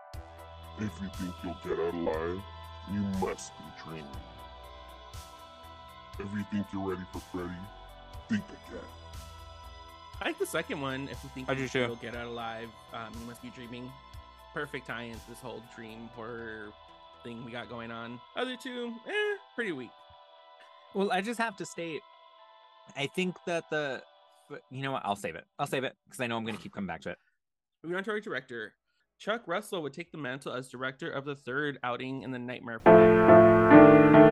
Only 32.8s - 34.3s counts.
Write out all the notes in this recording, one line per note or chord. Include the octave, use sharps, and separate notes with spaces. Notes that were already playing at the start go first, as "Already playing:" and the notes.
A2 F3 A3
A2 F3 A3
D#3 A3 D4
D#3 A3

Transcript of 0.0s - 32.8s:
If you think you'll get out alive, you must be dreaming. If you think you're ready for Freddy, think again. I like the second one. If you think I do too. we'll get out alive, um, you must be dreaming. Perfect tie into this whole dream horror thing we got going on. Other two, eh, pretty weak. Well, I just have to state, I think that the, but you know what? I'll save it. I'll save it because I know I'm going to keep coming back to it. Moving on to our director. Chuck Russell would take the mantle as director of the third outing in the Nightmare